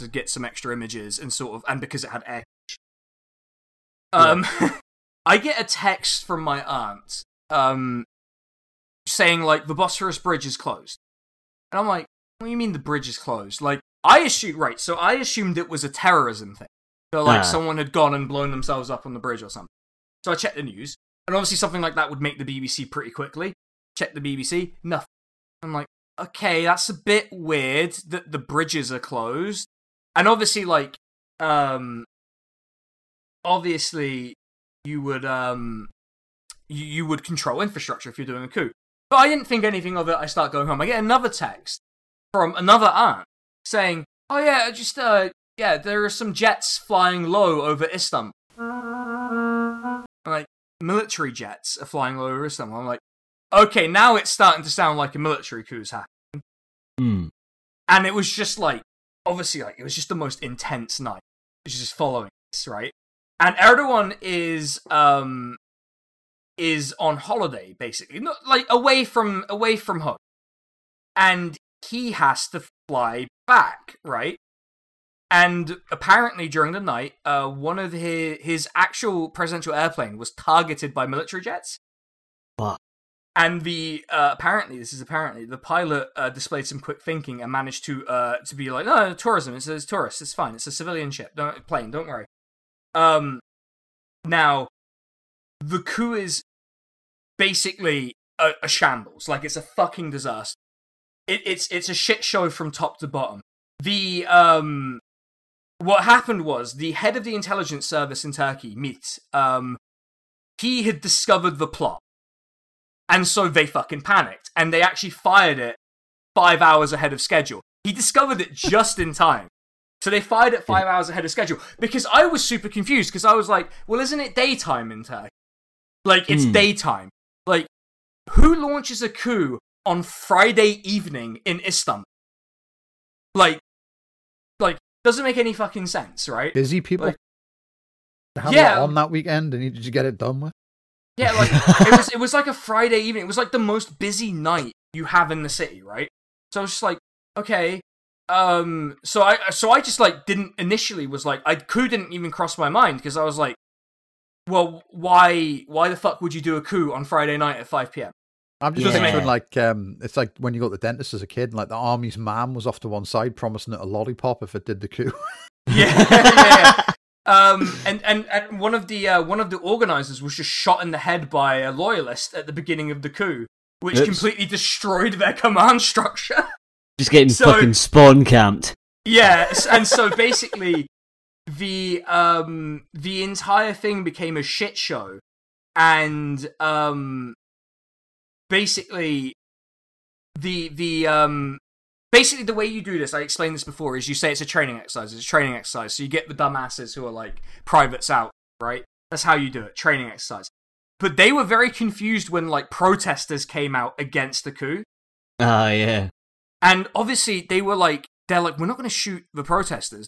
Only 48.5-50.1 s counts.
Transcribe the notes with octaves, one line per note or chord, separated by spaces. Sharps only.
A#3
B3
A#3
B3
A#3
B3
A#3
B3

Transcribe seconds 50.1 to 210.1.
I'm like, military jets are flying over Istanbul. I'm like, okay, now it's starting to sound like a military coup's happening. Hmm. And it was just like, obviously, like it was just the most intense night. It was just following this, right? And Erdogan is um is on holiday basically, not like away from away from home, and he has to fly back, right? And apparently, during the night, uh, one of his his actual presidential airplane was targeted by military jets. Fuck. And the uh, apparently, this is apparently the pilot uh, displayed some quick thinking and managed to uh, to be like, no, tourism. It's, it's tourists. It's fine. It's a civilian ship. Don't plane. Don't worry. Um, now, the coup is basically a, a shambles. Like it's a fucking disaster. It, it's it's a shit show from top to bottom. The um, what happened was the head of the intelligence service in Turkey, MIT, um, he had discovered the plot, and so they fucking panicked, and they actually fired it five hours ahead of schedule. He discovered it just in time. So they fired it five hours ahead of schedule because I was super confused because I was like, well, isn't it daytime in Turkey? Like, it's Hmm. daytime. Like, who launches a coup on Friday evening in Istanbul? Like, doesn't make any fucking sense, right? Busy people. Like- have Yeah. on that weekend and you just get it done with. Yeah, like it was it was like a Friday evening. It was like the most busy night you have in the city, right? So I was just like, okay. Um so I so I just like didn't initially was like I coup didn't even cross my mind because I was like, well, why why the fuck would you do a coup on Friday night at 5 p.m.? I'm just Yeah. picturing like um, it's like when you got the dentist as a kid, and like the army's man was off to one side promising it a lollipop if it did the coup. Yeah, yeah, yeah. Um, and, and, and one of the uh, one of the organizers was just shot in the head by a loyalist at the beginning of the coup, which Oops. completely destroyed their command structure. Just getting So- fucking spawn camped. Yeah, and so basically, the um the entire thing became a shit show, and um basically the the um basically the way you do this, I explained this before, is you say it's a training exercise. It's a training exercise, so you get the dumbasses who are like privates out, right? That's how you do it, training exercise. But they were very confused when like protesters came out against the coup. Ah, yeah. And obviously, they were like, they're like, we're not going to shoot the protesters.